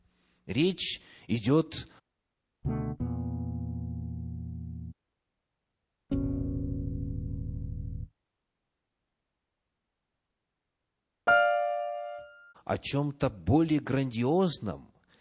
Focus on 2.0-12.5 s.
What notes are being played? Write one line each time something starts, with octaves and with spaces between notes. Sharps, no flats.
C#2 B2 D3 A3
E2 A#2 B3
D#1 G#1 B2 C#4
D5 F5 F6